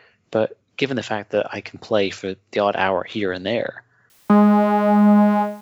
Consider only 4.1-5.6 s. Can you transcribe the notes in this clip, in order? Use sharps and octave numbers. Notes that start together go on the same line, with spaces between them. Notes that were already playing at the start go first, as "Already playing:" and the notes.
G#3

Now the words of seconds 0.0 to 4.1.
But given the fact that I can play for the odd hour here and there,